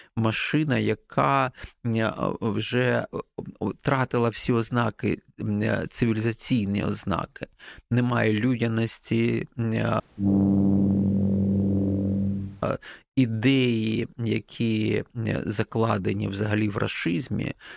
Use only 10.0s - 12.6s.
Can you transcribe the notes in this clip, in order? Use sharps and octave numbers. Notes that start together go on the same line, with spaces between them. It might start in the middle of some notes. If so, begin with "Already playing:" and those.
F#1 G2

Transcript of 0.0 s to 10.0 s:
машина, яка вже втратила всі ознаки, цивілізаційні ознаки, немає людяності,